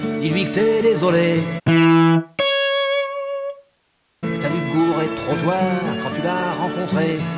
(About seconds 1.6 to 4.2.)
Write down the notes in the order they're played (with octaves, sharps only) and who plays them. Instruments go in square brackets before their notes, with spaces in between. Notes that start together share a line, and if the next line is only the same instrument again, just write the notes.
[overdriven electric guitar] E3
C#5